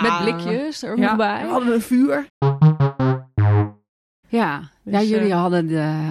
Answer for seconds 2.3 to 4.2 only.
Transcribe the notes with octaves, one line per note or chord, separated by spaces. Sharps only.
C#3
D#3
C#3
C3
G#2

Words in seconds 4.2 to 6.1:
Ja, Dus, ja jullie eh, hadden de,